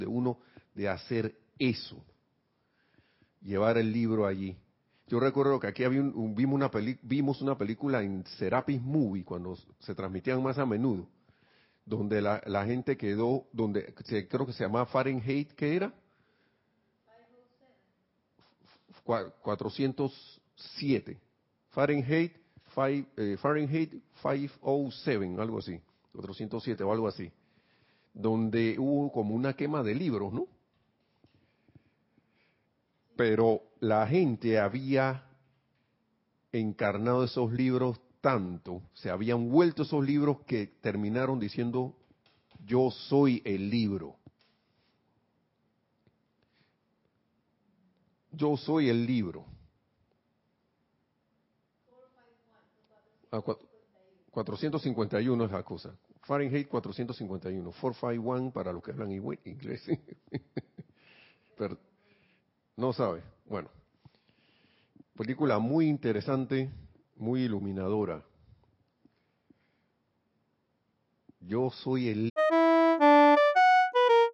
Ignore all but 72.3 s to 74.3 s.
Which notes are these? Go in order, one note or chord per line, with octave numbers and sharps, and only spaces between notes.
D#5
E4
D4
D5
F#5
B4
A#4